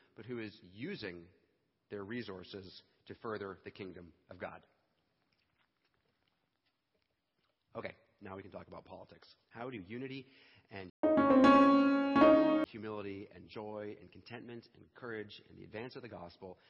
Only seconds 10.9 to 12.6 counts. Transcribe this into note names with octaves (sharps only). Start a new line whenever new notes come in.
D#4
C#4
C4
C#4
C#4
D#4